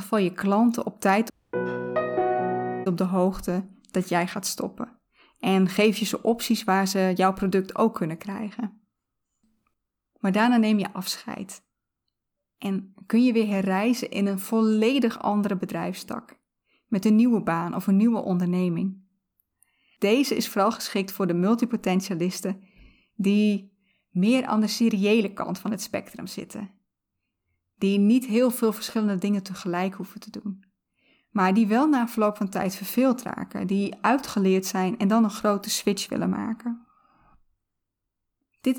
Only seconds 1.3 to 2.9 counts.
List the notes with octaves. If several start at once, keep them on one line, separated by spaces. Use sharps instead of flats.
B2 F#3 B4
D#5
F#4
B2 F#3